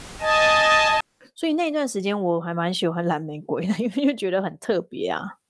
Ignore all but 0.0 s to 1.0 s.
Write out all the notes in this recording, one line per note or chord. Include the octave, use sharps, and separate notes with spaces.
D#5 G#5 A5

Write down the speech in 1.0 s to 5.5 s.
所以那段时间我还蛮喜欢蓝玫瑰的，因为就觉得很特别啊，